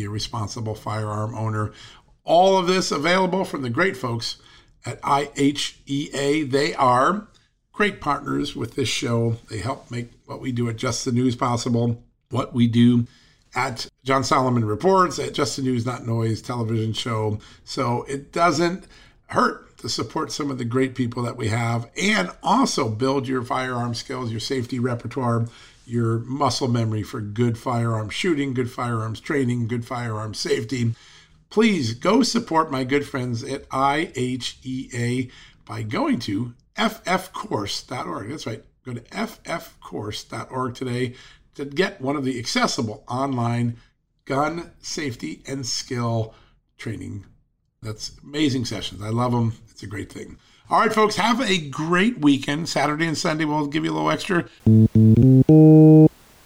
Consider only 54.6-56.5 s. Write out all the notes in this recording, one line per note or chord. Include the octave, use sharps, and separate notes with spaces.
A2
A2
A#2
C3
D#3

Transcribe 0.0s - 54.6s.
a responsible firearm owner. All of this available from the great folks at IHEA. They are great partners with this show. They help make what we do at Just the News possible, what we do at John Solomon Reports, at Just the News Not Noise television show. So it doesn't hurt to support some of the great people that we have and also build your firearm skills, your safety repertoire, your muscle memory for good firearm shooting, good firearms training, good firearm safety please go support my good friends at IHEA by going to ffcourse.org. That's right. Go to ffcourse.org today to get one of the accessible online gun safety and skill training. That's amazing sessions. I love them. It's a great thing. All right, folks, have a great weekend. Saturday and Sunday, we'll give you a little extra